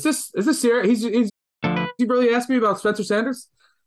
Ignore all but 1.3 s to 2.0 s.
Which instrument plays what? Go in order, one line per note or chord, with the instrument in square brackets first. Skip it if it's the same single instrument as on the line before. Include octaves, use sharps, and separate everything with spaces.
[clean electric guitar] D2 D3 F3 A4
B4